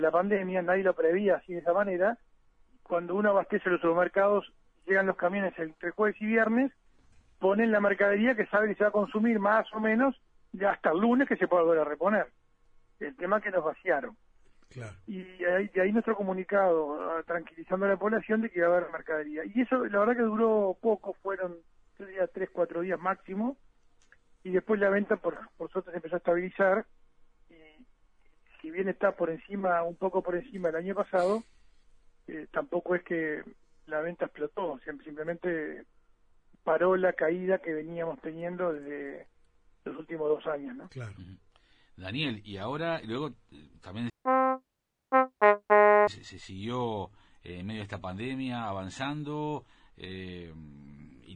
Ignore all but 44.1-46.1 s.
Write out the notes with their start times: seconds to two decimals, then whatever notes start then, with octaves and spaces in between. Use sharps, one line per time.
44.26 C4
45.13 C4
45.42 G#3
45.70 G#3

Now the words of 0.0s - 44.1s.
de la pandemia, nadie lo prevía así de esa manera. Cuando uno abastece los supermercados, llegan los camiones entre jueves y viernes, ponen la mercadería que sabe que se va a consumir más o menos ya hasta el lunes que se puede volver a reponer. El tema es que nos vaciaron. Claro. Y ahí, de ahí nuestro comunicado, ah, tranquilizando a la población de que iba a haber mercadería. Y eso, la verdad que duró poco, fueron tres, cuatro días máximo, y después la venta por, por suerte se empezó a estabilizar, y si bien está por encima, un poco por encima del año pasado, eh, tampoco es que la venta explotó, sim- simplemente paró la caída que veníamos teniendo desde los últimos dos años, ¿no? Claro. Daniel, y ahora, luego también